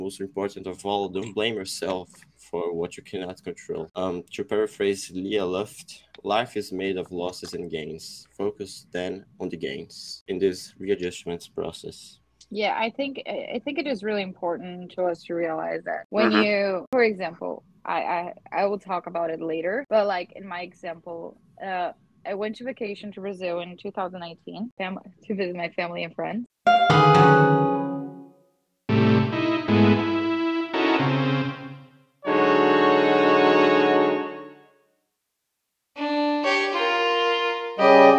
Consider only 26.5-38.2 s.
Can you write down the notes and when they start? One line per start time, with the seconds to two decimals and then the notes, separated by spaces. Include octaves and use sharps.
26.67 F5
26.90 D3 D#3 G4 G#4 B4 F5 F#5
27.14 F3 F#3 C#4
28.89 A2 C3 G3 A3
29.32 D#4 E4
29.68 G#2 G#3 A3 B3 E4
29.99 E4
30.74 C#4 D#4 E4 F#4 A4 A#4
30.99 C#3 C4
32.25 D3 F#3 G#3 D#4 F#4 C#5
35.97 D4
36.44 G4 C#5
36.73 F4 A#4
37.79 C#3 G3 G4 D#5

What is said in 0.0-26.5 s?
most important of all, don't blame yourself for what you cannot control. Um, to paraphrase Lya Luft, life is made of losses and gains. Focus then on the gains in this readjustments process. Yeah, I think I think it is really important to us to realize that when Mhm. you, for example, I, I I will talk about it later, but like in my example, uh, I went to vacation to Brazil in 2019 fam- to visit my family and friends,